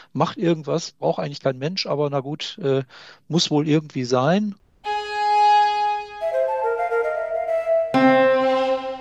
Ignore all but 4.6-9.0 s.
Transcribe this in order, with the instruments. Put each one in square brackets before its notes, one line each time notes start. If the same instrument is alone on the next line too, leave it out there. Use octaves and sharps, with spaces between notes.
[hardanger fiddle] G#4 G#5
[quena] E5
C5
A5
A#4
F5
A#4
D#5
E5
F5
E5
[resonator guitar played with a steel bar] C4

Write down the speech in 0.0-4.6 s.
macht irgendwas, braucht eigentlich kein Mensch, aber na gut, äh, muss wohl irgendwie sein.